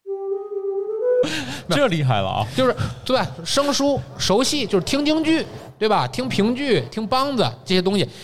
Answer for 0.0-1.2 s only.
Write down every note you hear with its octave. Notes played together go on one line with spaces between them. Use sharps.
G4
G#4
G4
G4
G#4
A4
B4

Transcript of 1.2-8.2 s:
这厉害了啊！就是对吧？生疏熟悉就是听京剧，对吧？听评剧、听梆子这些东西，